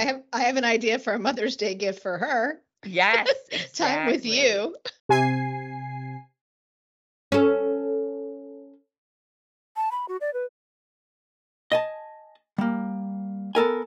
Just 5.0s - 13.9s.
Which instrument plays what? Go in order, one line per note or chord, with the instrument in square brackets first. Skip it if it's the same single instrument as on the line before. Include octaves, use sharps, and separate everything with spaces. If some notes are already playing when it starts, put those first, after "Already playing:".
[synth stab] C3 G#5 C7
[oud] C#4 A4
[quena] A5
B5
F#4
D5
B4
[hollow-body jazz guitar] D#5 G#5 A5
G3 A#3
B3 A4 A#4 G#5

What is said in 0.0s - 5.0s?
I have I have an idea for a Mother's Day gift for her. yes. Time with you.